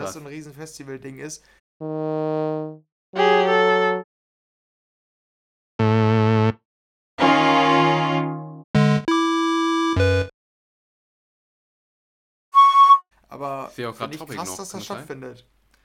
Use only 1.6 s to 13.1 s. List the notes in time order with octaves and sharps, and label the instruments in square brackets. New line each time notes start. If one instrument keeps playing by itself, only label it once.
[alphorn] D#3
[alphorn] F#3 [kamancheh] G4 G#4
[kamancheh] A4
[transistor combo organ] A2
[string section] D#3 C#4 F4
[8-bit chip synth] D3 G#3
E4 D6
F#2 B4
[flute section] C#6